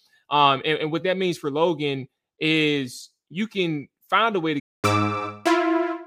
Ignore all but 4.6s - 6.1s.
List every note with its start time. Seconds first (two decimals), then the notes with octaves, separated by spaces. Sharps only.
4.84 G#2 D6 E6
5.46 E4 F4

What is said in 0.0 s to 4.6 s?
Um, and, and what that means for Logan is you can find a way to